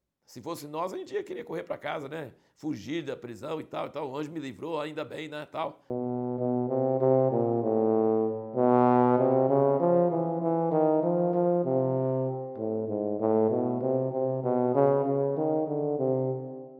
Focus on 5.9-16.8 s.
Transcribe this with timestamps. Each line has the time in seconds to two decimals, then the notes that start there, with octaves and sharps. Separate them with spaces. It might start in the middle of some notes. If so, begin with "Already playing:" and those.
Already playing: B2
6.39 B2
6.69 C3
7.00 C3
7.32 A#2
7.63 A2
8.56 B2
9.18 C3
9.49 C#3
9.80 F3
10.11 E3
10.42 E3
10.72 D#3
11.03 F3
11.34 F3
11.65 C3
12.58 A2
12.88 G#2
13.20 A2
13.50 B2
13.81 C3
14.12 C3
14.44 B2
14.75 C#3
15.05 C#3
15.37 D#3
15.68 D3
15.99 C3